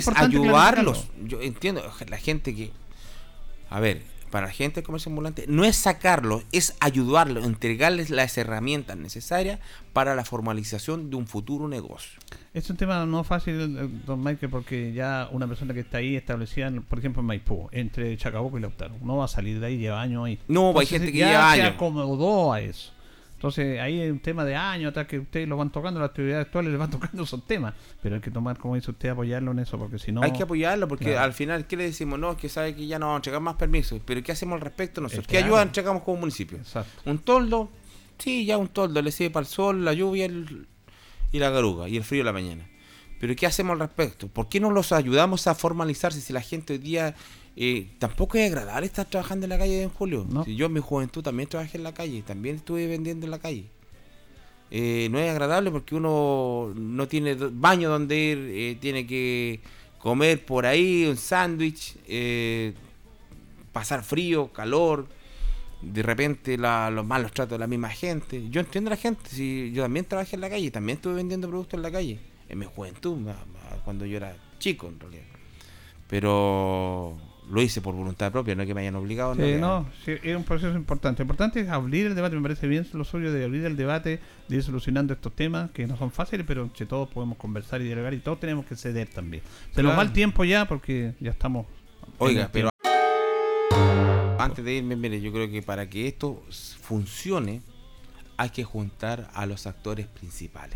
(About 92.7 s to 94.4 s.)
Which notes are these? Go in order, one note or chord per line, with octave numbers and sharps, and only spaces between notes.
F#4 G#4 A4 D#5 G5
G2 C#5 F5 A#5